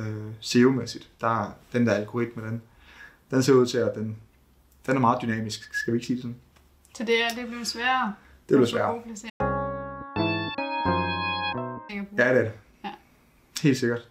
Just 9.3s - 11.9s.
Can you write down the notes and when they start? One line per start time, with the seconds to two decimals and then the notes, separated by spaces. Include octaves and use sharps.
9.40 C2 C4 C#4 G#4
10.16 G#2 E3 E4 A5
10.58 C#4 D#4 G#5
10.85 F#2 F3 C5
11.55 B2 E5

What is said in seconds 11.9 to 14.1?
Ja, det er det. Ja. Helt sikkert.